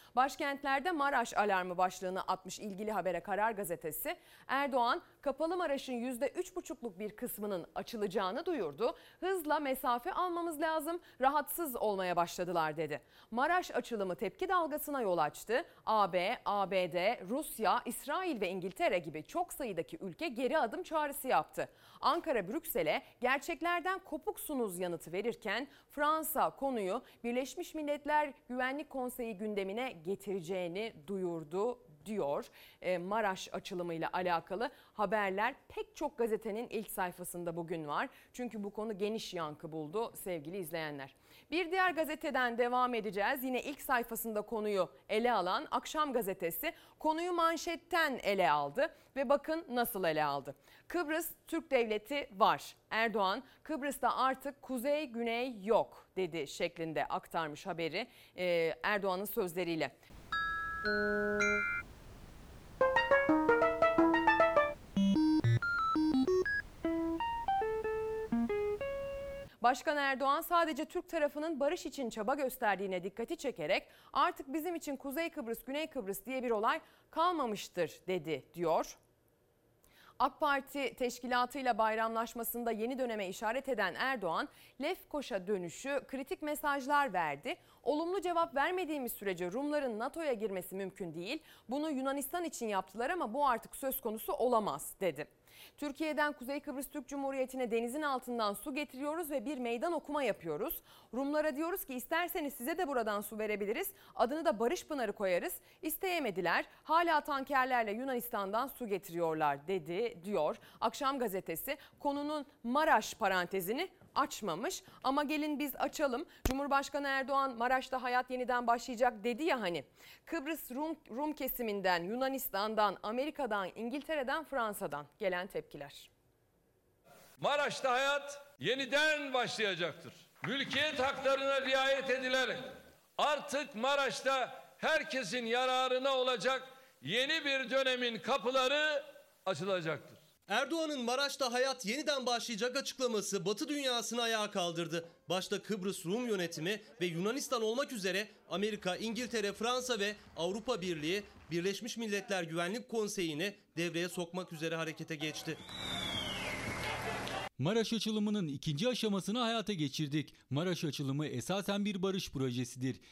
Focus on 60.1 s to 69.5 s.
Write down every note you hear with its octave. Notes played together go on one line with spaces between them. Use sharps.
E6 G#6
G#3 F#6
F6 C7 D7
C5
A#5
C#5
D#4
A#4
E5
E5
E4
A#5
A5
E5
D5
G3
D#4
A#2
F6
E6
D#4
C4
F#4
G#6
E4
A#5
G5
A4
A4
A#3
G#4
C#5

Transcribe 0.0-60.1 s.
Başkentlerde Maraş alarmı başlığını atmış ilgili habere Karar Gazetesi. Erdoğan kapalı Maraş'ın %3,5'luk bir kısmının açılacağını duyurdu. Hızla mesafe almamız lazım, rahatsız olmaya başladılar dedi. Maraş açılımı tepki dalgasına yol açtı. AB, ABD, Rusya, İsrail ve İngiltere gibi çok sayıdaki ülke geri adım çağrısı yaptı. Ankara Brüksel'e gerçeklerden kopuksunuz yanıtı verirken Fransa konuyu Birleşmiş Milletler Güvenlik Konseyi gündemine getireceğini duyurdu diyor. E, Maraş açılımıyla alakalı haberler pek çok gazetenin ilk sayfasında bugün var. Çünkü bu konu geniş yankı buldu sevgili izleyenler. Bir diğer gazeteden devam edeceğiz. Yine ilk sayfasında konuyu ele alan Akşam Gazetesi konuyu manşetten ele aldı ve bakın nasıl ele aldı. Kıbrıs Türk Devleti var. Erdoğan Kıbrıs'ta artık kuzey güney yok dedi şeklinde aktarmış haberi e, Erdoğan'ın sözleriyle.